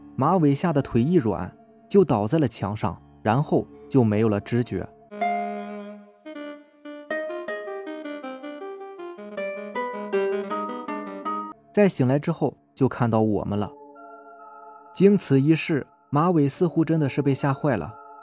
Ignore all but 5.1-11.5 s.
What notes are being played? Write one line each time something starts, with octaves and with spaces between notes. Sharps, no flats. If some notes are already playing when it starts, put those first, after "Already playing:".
Already playing: G#3
F5
D#4
D4
D4
D#4 D#5
F4
G#4 D#5
G4
D#4
D4
C4
D4
G4
G4
F4
G#3
G#3
G3 D5
G#3
B3 B4
G#3
G3 G4
G#3
G3
G#3 D#4
B3
G#3 D4
G3
G#3 D#4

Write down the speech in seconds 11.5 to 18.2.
再醒来之后就看到我们了。经此一事，马尾似乎真的是被吓坏了，